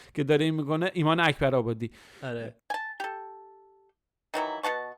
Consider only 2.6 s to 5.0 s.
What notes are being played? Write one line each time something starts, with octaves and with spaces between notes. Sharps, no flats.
G#5 A5
G4 A4
D#3 E3 F#3 E4
B2 F#5 A5 C#6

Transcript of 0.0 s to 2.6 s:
که داره این می‌کنه ایمان اکبر آبادی آره.